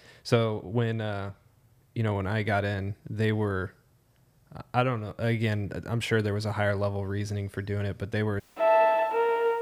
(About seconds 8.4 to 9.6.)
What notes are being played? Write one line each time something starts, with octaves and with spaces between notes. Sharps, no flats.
E5 A5
A#4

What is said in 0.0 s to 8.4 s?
So when uh, you know when I got in, they were. I don't know. Again, I'm sure there was a higher level reasoning for doing it, but they were